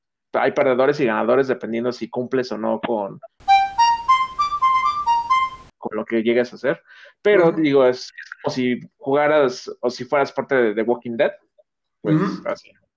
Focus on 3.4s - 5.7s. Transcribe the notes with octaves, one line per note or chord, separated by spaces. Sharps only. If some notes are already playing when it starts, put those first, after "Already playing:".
G5
A#5
C6
D6
C6
C6
D6
A#5
C6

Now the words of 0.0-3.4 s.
hay perdedores y ganadores dependiendo si cumples o no con,